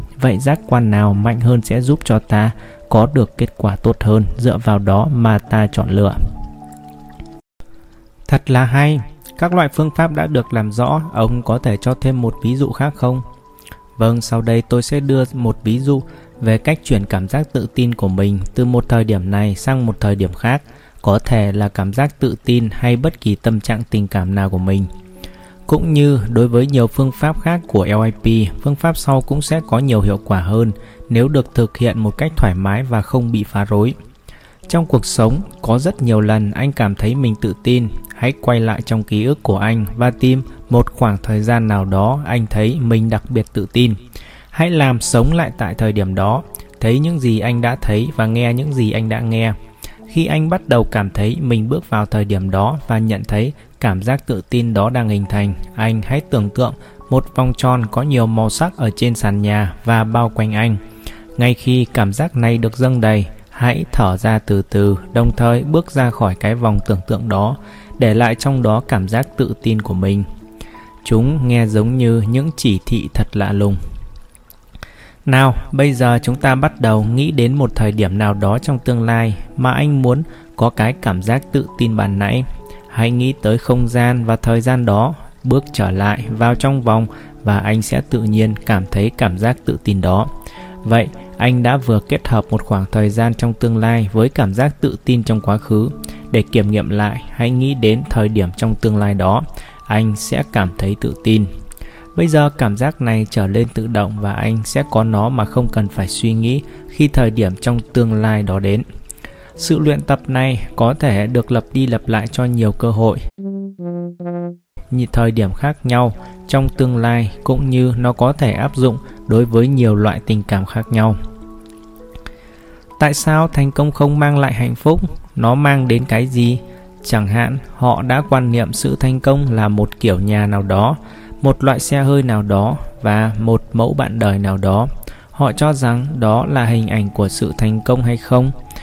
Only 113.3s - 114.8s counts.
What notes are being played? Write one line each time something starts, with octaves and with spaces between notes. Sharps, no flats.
G3
F3
F3